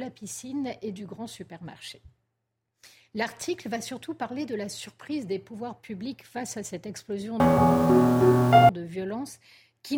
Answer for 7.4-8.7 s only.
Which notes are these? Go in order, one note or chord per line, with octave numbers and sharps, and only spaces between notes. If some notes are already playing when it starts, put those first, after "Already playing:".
Already playing: E2 C#5
E2
B2
B2
F5